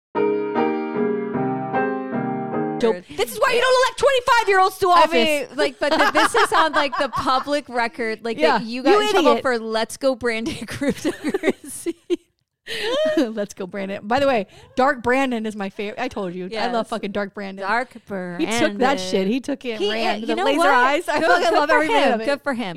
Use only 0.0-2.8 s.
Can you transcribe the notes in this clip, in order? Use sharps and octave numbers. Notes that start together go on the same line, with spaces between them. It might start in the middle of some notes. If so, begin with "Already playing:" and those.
C#3 G#3 D#4 A#4
A#3 D#4 G4 A#4
C#3 G3 A#3
C3 D#3 G3
G#3 C4 G4 C5
C3 D#3 G3 A#3
D#3 A#3 D#4 G#4 C5